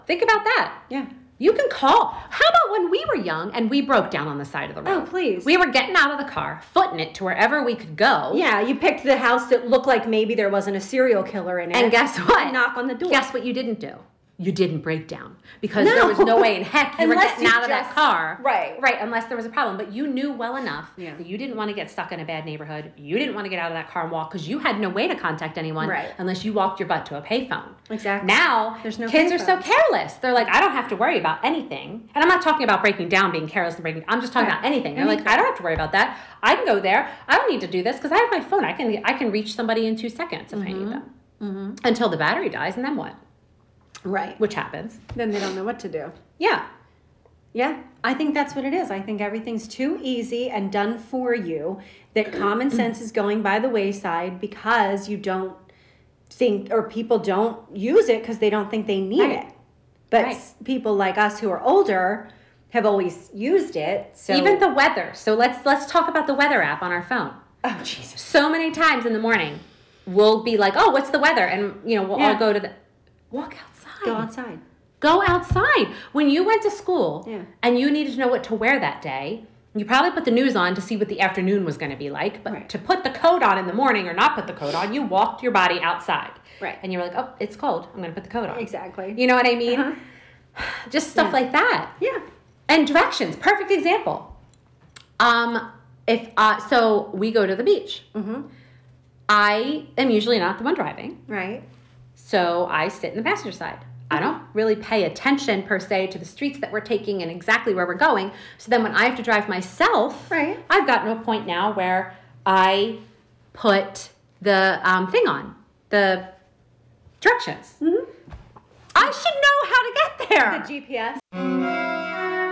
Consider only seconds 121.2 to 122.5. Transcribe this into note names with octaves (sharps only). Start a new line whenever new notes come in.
F#3 C4
E4 F5
F#4